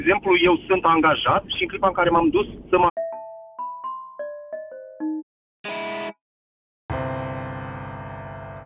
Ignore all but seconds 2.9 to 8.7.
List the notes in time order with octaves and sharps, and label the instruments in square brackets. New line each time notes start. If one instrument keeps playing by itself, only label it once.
[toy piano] E5
A5
B5
C6
D5
D#5
C5
D#4
[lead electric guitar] G#3 E4
[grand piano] G1 C2 C4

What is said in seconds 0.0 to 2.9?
exemplu. Eu sunt angajat și în clipa în care m-am dus să mă